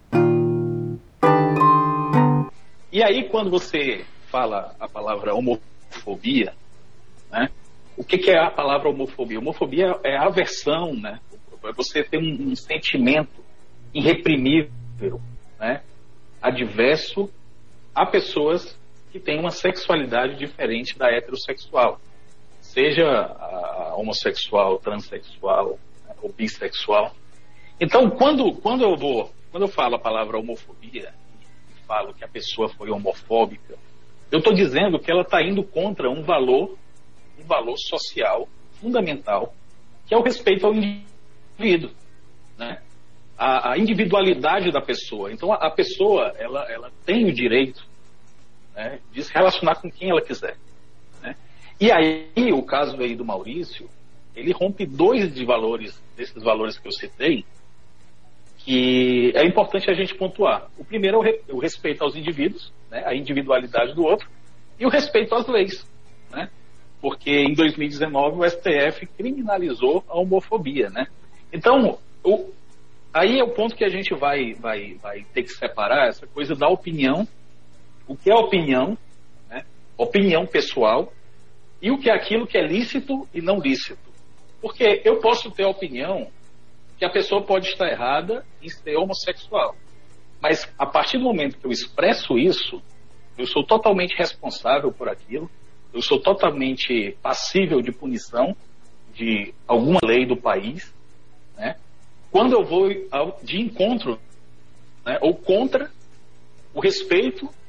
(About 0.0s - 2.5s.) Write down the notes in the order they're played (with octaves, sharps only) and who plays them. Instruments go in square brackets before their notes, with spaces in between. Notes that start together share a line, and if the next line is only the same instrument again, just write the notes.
[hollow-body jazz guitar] A#2 D#3 F4
[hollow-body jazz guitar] D3 D#3 B4 [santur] G4 A5
[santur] C6 D#6
[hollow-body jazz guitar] D3 B3 A#5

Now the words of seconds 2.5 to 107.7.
E aí, quando você fala a palavra homofobia, né, o que, que, é a palavra homofobia? Homofobia é aversão, né? É você ter um, um sentimento irreprimível, né? adverso a pessoas que têm uma sexualidade diferente da heterossexual. Seja a homossexual, transexual né, ou bissexual. Então, quando, quando eu vou, quando eu falo a palavra homofobia, falo que a pessoa foi homofóbica, eu estou dizendo que ela está indo contra um valor, um valor social fundamental, que é o respeito ao indivíduo, né? A, a individualidade da pessoa. Então, a, a, pessoa, ela, ela tem o direito né, de se relacionar com quem ela quiser. Né? E aí, o caso aí do Maurício, ele rompe dois de valores, desses valores que eu citei, que é importante a gente pontuar. O primeiro é o, re, o respeito aos indivíduos, né, a individualidade do outro, e o respeito às leis. Né? Porque em 2019 o STF criminalizou a homofobia. Né? Então, o, aí é o ponto que a gente vai, vai, vai ter que separar essa coisa da opinião, o que é opinião, né? opinião pessoal, e o que é aquilo que é lícito e não lícito. Porque eu posso ter a opinião que a pessoa pode estar errada em ser homossexual. Mas a partir do momento que eu expresso isso, eu sou totalmente responsável por aquilo, eu sou totalmente passível de punição de alguma lei do país, né? Quando eu vou de encontro, né, ou contra o respeito